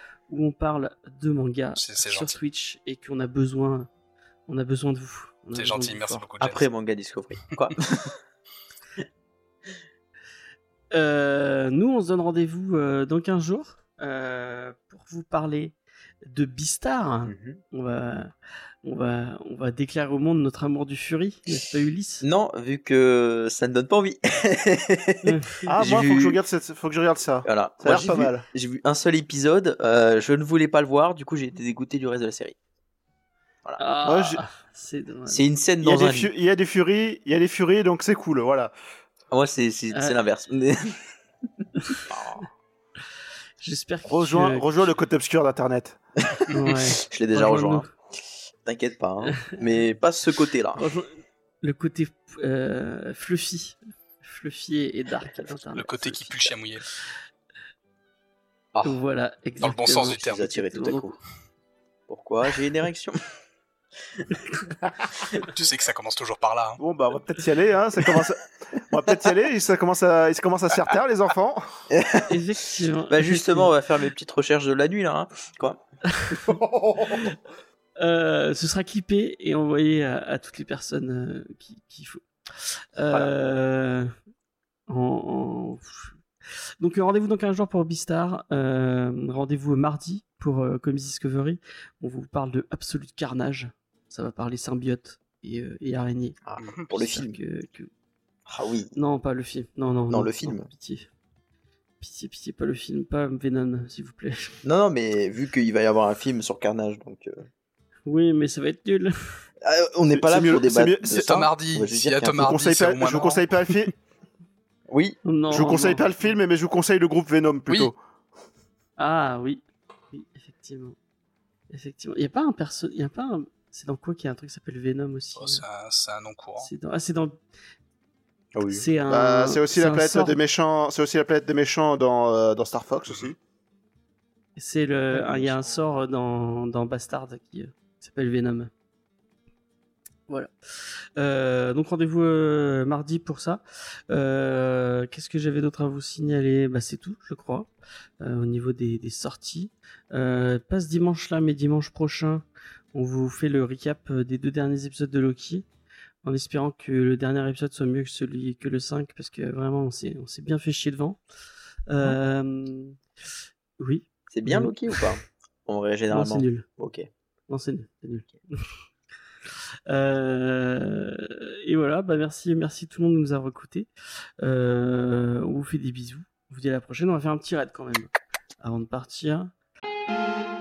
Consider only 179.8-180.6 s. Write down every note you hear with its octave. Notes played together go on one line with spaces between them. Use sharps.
G#4
G#3 A3 F4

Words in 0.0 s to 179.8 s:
où on parle de manga C'est- c'est sur gentil. Twitch et qu'on a besoin, on a besoin de vous. C'est gentil, vous merci fort. beaucoup. James. Après Manga Discovery. Quoi Euh, nous, on se donne rendez-vous euh, dans 15 jours euh, pour vous parler de Beastar. Mhm. On va, on va, on va déclarer au monde notre amour du Fury, n'est-ce pas Ulysse? Non, vu que ça ne donne pas envie. Ah, moi, faut vu- que je regarde, cette... faut que je regarde ça. voilà. Ça a Moi, l'air pas vu- mal. J'ai vu un seul épisode, euh, je ne voulais pas le voir, du coup j'ai été dégoûté du reste de la série. Ah, Ouais, j'ai- c'est une scène Il y, a dans un des fu- il y a des furies, il y a des furies, donc c'est cool, voilà. Ah, Moi c'est c'est Ah. c'est l'inverse. J'espère que Rejoins, que- rejoins le côté obscur d'Internet. Ouais. je l'ai déjà rejoint. T'inquiète pas, hein. mais pas ce côté-là. Le côté euh, fluffy, fluffy et, dark. Le côté qui pue le mouillé. Ah. Voilà, Dans le exactement. bon sens du terme. attiré tout à coup. Pourquoi J'ai une érection? Tu sais que ça commence toujours par là. hein. Bon, bah, on va peut-être y aller, hein. Ça commence à... On va peut-être y aller, et ça commence à, ils commencent à se faire taire, les enfants. Effectivement. Bah justement, on va faire mes petites recherches de la nuit là. hein. Quoi? Euh, ce sera clippé et envoyé à, à toutes les personnes euh, qui qu'il faut. Euh, en- en- Donc rendez-vous donc un jour pour Beastar. Euh, rendez-vous mardi pour euh, Comics Discovery. On vous parle de Absolute Carnage. Ça va parler symbiote et, euh, et araignée. Ah, Pour le film. que- que- Ah oui. Non, pas le film. Non, non, Non, le film. pitié. Pitié, pitié, pas le film, pas Venom, s'il vous plaît. Non, non, mais vu qu'il va y avoir un film sur Carnage, donc. euh, Oui, mais ça va être nul. ah, on n'est pas C'est là mieux- pour c'est débattre. Tom Hardy. S'il y a Tom Je vous Hardy, conseille c'est pas, au moins je vous marrant. conseille pas le film. Oui, Non, je vous conseille non. pas le film, mais je vous conseille le groupe Venom plutôt. Ah oui, oui, effectivement. Effectivement. Il y a pas un perso, il y a pas un... C'est dans quoi qu'il y a un truc qui s'appelle Venom aussi Oh, c'est un, c'est un nom courant. C'est dans... Ah, c'est dans... Ah oui. C'est un... Bah, c'est aussi la planète sort- des méchants. C'est aussi la planète des méchants dans, euh, dans Star Fox aussi. C'est le... Il y a un sort dans, dans Bastard qui, euh, qui s'appelle Venom. Voilà. Euh, donc rendez-vous euh, mardi pour ça. Euh, Qu'est-ce que j'avais d'autre à vous signaler? Bah c'est tout, je crois, euh, au niveau des, des sorties. Euh, pas ce dimanche là, mais dimanche prochain, on vous fait le recap euh, des deux derniers épisodes de Loki, en espérant que le dernier épisode soit mieux que celui que le 5, parce que vraiment on s'est on s'est bien fait chier devant. Euh, oui, C'est bien Oui. Loki ou pas En vrai, non généralement? c'est nul. Ok. Non, c'est nul. c'est nul. Euh, et voilà, bah merci, merci tout le monde de nous avoir écoutés. Euh, on vous fait des bisous. On vous dit à la prochaine. On va faire un petit raid quand même avant de partir.